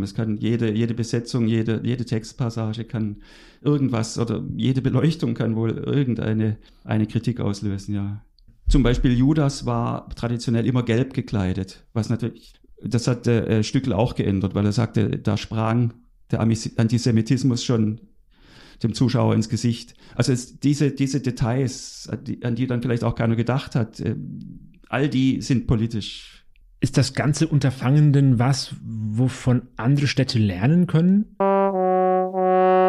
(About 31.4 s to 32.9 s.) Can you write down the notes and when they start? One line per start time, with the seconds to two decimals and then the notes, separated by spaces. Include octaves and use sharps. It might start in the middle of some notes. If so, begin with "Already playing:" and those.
Already playing: G3
31.73 F#3
32.33 F#3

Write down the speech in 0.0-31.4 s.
Es kann jede, jede Besetzung, jede, jede Textpassage kann irgendwas oder jede Beleuchtung kann wohl irgendeine eine Kritik auslösen, ja. Zum Beispiel Judas war traditionell immer gelb gekleidet, was natürlich, das hat der äh, Stückel auch geändert, weil er sagte, da sprang der Antisemitismus schon dem Zuschauer ins Gesicht. Also es, diese, diese Details, an die, an die dann vielleicht auch keiner gedacht hat, äh, all die sind politisch ist das ganze Unterfangen denn was, wovon andere Städte lernen können?